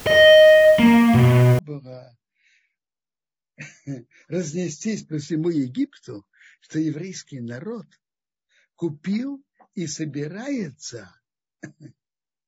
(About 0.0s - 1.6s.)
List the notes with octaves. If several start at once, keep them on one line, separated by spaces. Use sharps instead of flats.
D#5
A#3
B2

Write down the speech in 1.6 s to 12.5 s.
было разнестись по всему Египту, что еврейский народ купил и собирается